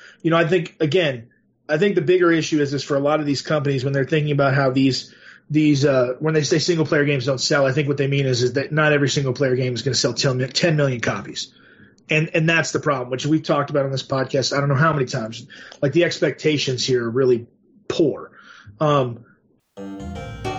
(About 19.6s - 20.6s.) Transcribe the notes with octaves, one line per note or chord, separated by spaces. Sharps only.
G2
E2 G2 C#3 F4
A#1 A2 D3 C4 A#4
D4 D#4 F#4 A#4